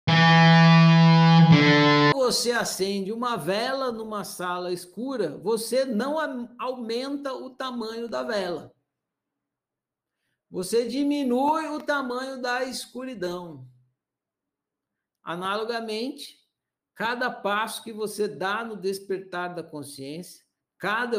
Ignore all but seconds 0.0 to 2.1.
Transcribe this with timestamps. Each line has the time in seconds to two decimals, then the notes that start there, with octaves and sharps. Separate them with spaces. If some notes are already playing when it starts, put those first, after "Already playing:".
0.08 E3
1.52 D3